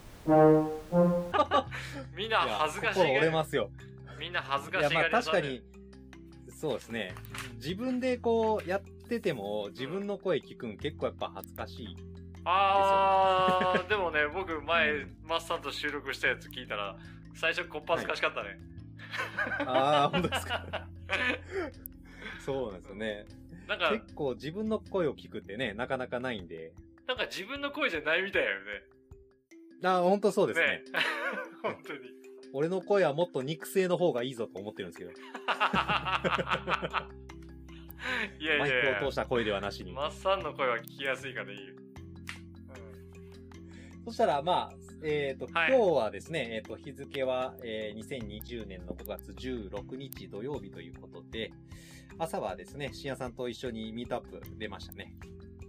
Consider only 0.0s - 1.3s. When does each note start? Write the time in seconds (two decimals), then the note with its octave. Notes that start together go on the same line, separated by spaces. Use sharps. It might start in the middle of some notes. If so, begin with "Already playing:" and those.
0.27 D#3
0.92 F3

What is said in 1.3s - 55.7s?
みんな恥ずかしい心折れがますよ。り。みんな恥ずかいや、まあしいがり屋さんで確かに、そうですね。自分でこう、やってても、自分の声聞くん結構やっぱ恥ずかしい。あー、でもね、 僕前、マスさんと収録したやつ聞いたら、最初こっぱずかしかったね。ああ、本当ですか？そうなんですよね。なんか、結構自分の声を聞くってね、なかなかないんで。なんか自分の声じゃないみたいよね。ああ、本当そうですね。ね。本当に。俺の声はもっと肉声の方がいいぞと思ってるんですけど。いやいマイやいやクを通した声ではなしに。マッサンの声は聞きやすいからいいよ。そしたら、まあ、えっ、と、はい今日はですね、えっ、と、日付は、えー2020年の5月16日土曜日ということで、朝はですね、深夜さんと一緒にミートアップ出ましたね。